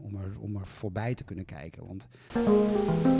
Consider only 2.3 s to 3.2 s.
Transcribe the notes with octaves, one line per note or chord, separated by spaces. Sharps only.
A#3
G#3
G4
E3
C4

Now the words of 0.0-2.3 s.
Om er, om er voorbij te kunnen kijken. Want